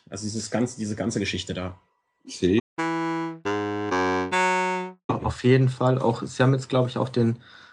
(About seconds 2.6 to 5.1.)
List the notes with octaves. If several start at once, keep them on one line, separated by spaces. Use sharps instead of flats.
E3
G#2
F#2
F#3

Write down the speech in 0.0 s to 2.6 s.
Also dieses ganze, diese ganze Geschichte da. See.